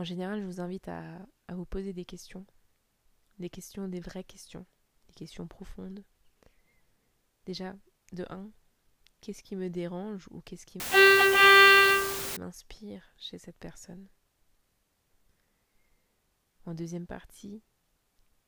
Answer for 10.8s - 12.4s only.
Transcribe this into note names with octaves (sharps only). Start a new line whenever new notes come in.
G4
G4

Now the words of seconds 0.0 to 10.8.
général, je vous invite à, à vous poser des questions. Des questions, des vraies questions. Des questions profondes. Déjà, de un, qu'est-ce qui me dérange ou qu'est-ce qui